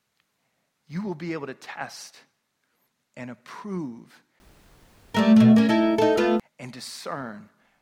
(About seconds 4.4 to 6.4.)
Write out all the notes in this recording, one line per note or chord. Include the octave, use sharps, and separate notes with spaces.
G3 A3 A#4
B2 A3
A#3 C#4
D#4 E4 A4
D#4 A4
A3 B3 F4